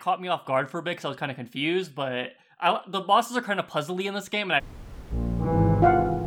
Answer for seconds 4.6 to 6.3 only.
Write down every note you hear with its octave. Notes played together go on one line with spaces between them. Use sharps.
A#1
G#1 C3 E3
F4 F5 F#5